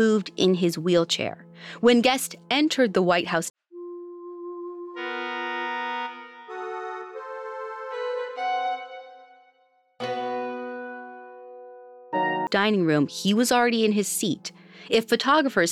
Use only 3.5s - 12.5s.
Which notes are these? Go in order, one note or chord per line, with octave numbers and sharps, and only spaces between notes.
F4
B3 A#4
F#4 A4 D#6
A4 C5
B4
C4 F#5
B3 F#4 B4
D#3 F#3 A#3 A#5